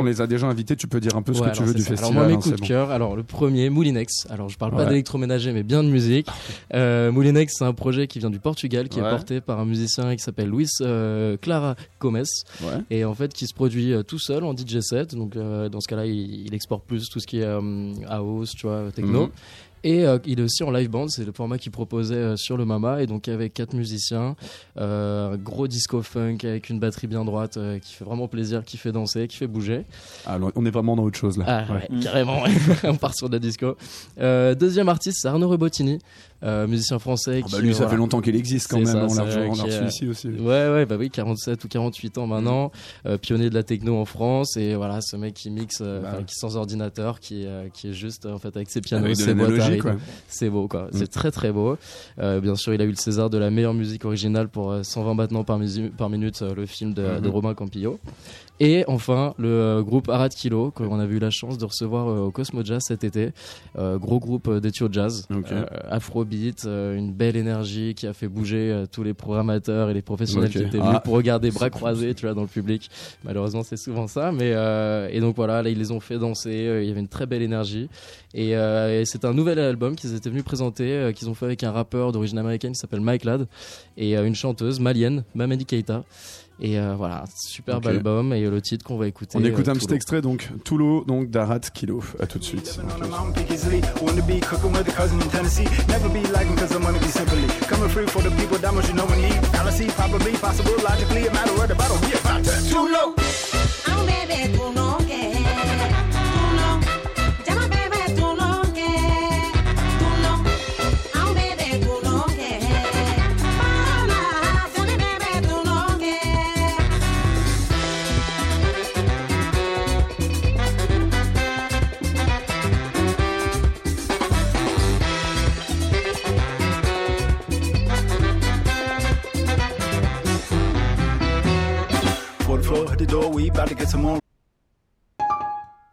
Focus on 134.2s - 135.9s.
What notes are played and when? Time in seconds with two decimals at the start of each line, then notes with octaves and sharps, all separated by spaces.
135.20 G#5
135.30 D6
135.40 G#5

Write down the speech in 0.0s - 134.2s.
les a déjà invités, tu peux dire un peu ce que tu veux du ça. festival. Alors moi mes hein, coups de bon. cœur, alors le premier Moulinex. Alors je parle pas Ouais. d'électroménager mais bien de musique. Euh, Moulinex c'est un projet qui vient du Portugal, qui Ouais. est porté par un musicien qui s'appelle Luis euh, Clara Gomes Ouais. et en fait qui se produit euh, tout seul en DJ set. Donc dans ce cas-là il, il exporte plus tout ce qui est euh, house, tu vois, techno. Mhm. Et euh, il est aussi en live band, c'est le format qu'il proposait euh, sur le Mama, et donc avec quatre musiciens, euh, gros disco funk avec une batterie bien droite euh, qui fait vraiment plaisir, qui fait danser, qui fait bouger. Ah, on est vraiment dans autre chose là. Ah, Ouais. ouais, carrément, on part sur de la disco. Euh, deuxième artiste, c'est Arnaud Rebottini, euh, musicien français. Ah qui, bah lui, ça voilà, fait longtemps qu'il existe quand même. ça, on l'a reçu- ici aussi. Ouais, ouais, bah oui, 47 ou 48 ans maintenant, euh, pionnier de la techno en France, et voilà, ce mec qui mixe, euh, Bah ouais. qui sans ordinateur, qui, euh, qui est juste, en fait, avec ses pianos, Avec ses boîtes. C'est beau, quoi. Mm. C'est très, très beau. Euh, bien sûr, il a eu le César de la meilleure musique originale pour euh, 120 battements par, minute, le film de, Mhm. de Robin Campillo. Et enfin, le euh, groupe Arad Kilo, qu'on a eu la chance de recevoir euh, au Cosmo Jazz cet été. Euh, gros groupe euh, d'études jazz, Ok. euh, afrobeat, euh, une belle énergie qui a fait bouger tous les programmateurs et les professionnels Ok. qui étaient Ah. venus pour regarder bras croisés, tu vois, dans le public. Malheureusement, c'est souvent ça, mais euh, et donc voilà, là ils les ont fait danser. Il y avait une très belle énergie et, euh, et c'est un nouvel album qu'ils étaient venus présenter, qu'ils ont fait avec un rappeur d'origine américaine qui s'appelle Mike Ladd et une chanteuse malienne, Mamadi Keita. Et euh, voilà, superbe album et le titre qu'on va écouter. On écoute euh, un tout petit extrait donc Toulo donc d'Arat Kilo. À tout de suite. The about to get some more.